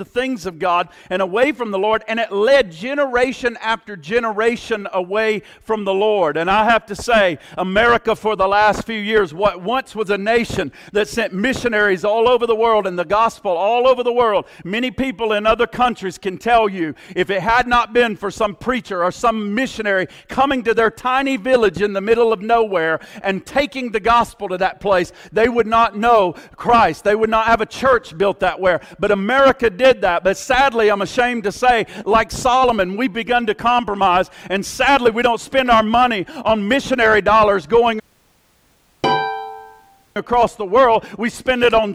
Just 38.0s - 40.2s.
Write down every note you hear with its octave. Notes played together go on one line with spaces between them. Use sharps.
A4 G5 A5 B5